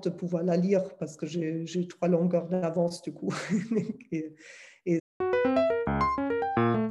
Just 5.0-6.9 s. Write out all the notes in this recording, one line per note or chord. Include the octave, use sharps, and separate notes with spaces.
F#4
B4
C4
E5
A#4
C#2
C6
C#4
A#4
G5
A#2
A3